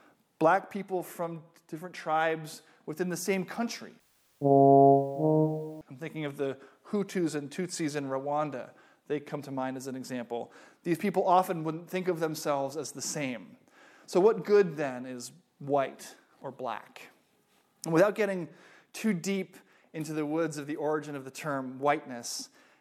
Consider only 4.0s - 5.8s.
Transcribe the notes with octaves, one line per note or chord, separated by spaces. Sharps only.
C#3
D#3